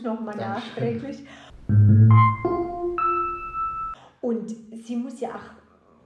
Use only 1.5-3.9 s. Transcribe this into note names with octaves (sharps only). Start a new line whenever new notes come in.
G#2
A2
C6
F4
E6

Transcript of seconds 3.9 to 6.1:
Und sie muss ja auch